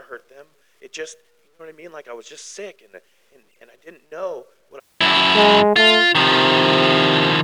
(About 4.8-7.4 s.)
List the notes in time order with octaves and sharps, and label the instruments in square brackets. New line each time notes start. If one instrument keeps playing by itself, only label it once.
[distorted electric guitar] F#2 E4
[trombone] G#3
[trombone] A3 [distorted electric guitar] F4
[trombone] C3 [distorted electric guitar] D#3 F3